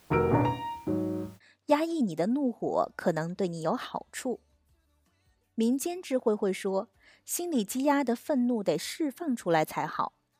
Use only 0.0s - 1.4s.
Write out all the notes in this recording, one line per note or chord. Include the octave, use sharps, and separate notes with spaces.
F1 F#4 A#4 E6 D7
A1 B2 C#4 D4 A#5
A#5
G#2 F#3